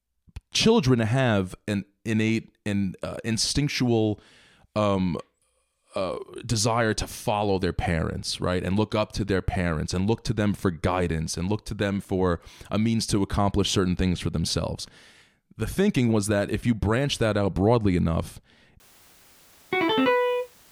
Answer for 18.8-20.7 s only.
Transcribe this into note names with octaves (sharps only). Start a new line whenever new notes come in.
F#4
E4
A4
C4
B4